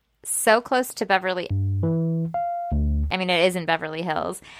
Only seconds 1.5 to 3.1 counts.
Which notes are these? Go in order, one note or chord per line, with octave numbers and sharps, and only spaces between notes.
G2
E3
F5
D2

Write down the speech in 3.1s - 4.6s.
I mean, it is in Beverly Hills,